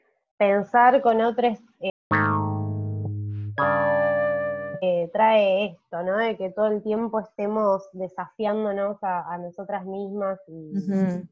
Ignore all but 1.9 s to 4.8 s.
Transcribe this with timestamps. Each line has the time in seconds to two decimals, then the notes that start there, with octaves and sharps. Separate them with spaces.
2.11 G#2 D#3 A3 A#3
3.58 G2 C#3 D5 G#6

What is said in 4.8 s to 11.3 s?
trae esto, ¿no? De que todo el tiempo estemos desafiándonos a, nosotras mismas. Y,